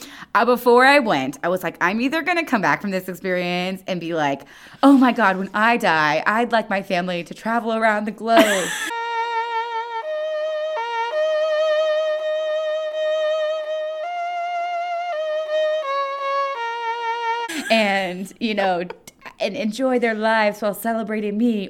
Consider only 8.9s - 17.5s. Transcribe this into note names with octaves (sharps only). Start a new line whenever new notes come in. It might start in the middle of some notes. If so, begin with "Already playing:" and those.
Already playing: A#4
D#5
A#4
D#5
D#5
D#5
D#5
F5
D#5
D#5
C#5
C#5
A#4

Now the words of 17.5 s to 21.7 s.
and, you know, and enjoy their lives while celebrating me.